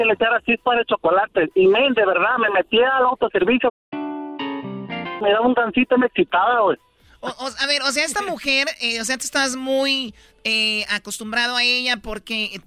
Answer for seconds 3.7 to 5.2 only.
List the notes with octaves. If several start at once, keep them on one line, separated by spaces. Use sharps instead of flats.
D4 F#4 E5
C#4 G#4 A4 A#5 B5
C3 G3
F2 A#3 D4 F5
F4 C5 G5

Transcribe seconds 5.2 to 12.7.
me daba un gancito y me excitaba, güey. A ver, o sea, esta mujer, eh, o sea, tú estás muy eh, acostumbrado a ella porque